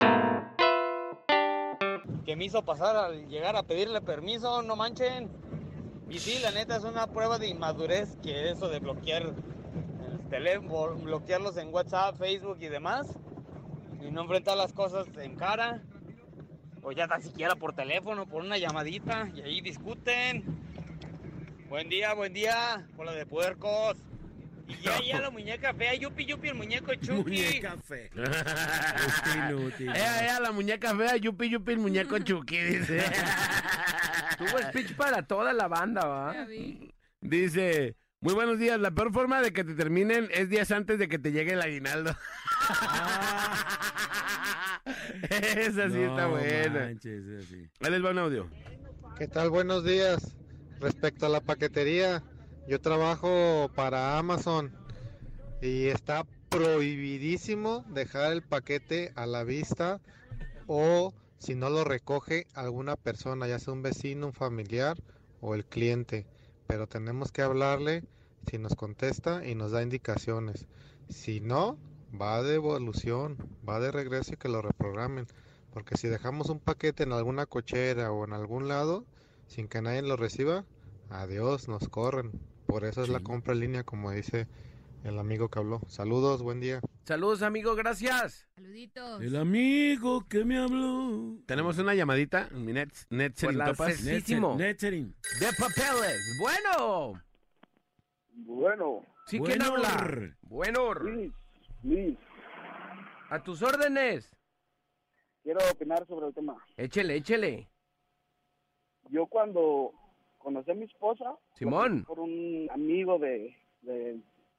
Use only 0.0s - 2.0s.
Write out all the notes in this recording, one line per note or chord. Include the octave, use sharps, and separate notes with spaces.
G#2 B2 A3 A#3
F4 B4 E5
D4 G4
G3